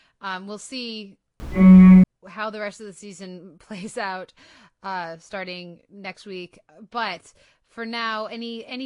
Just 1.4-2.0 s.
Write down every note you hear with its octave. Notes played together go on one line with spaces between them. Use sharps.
F#3